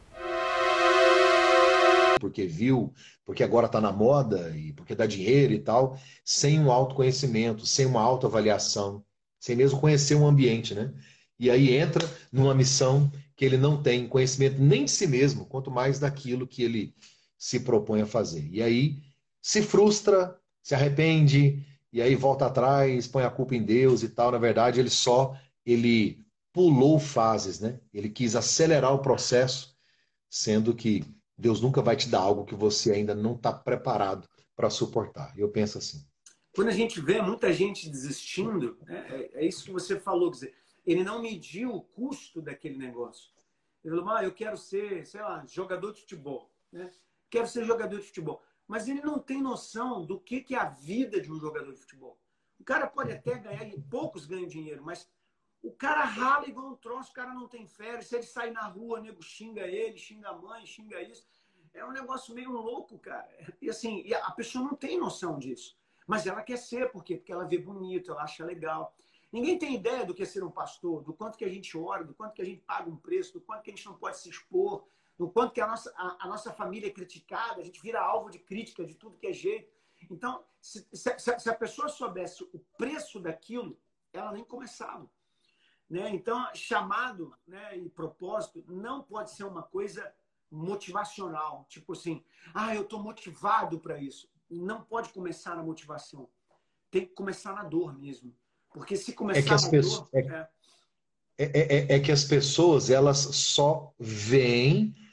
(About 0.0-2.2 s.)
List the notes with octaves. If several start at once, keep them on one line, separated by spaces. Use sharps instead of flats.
F4 F#4 C5 D#5 E5